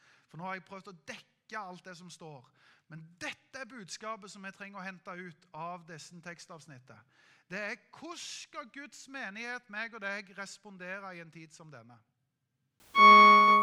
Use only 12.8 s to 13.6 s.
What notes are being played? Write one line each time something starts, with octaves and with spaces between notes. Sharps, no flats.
G#3 C#6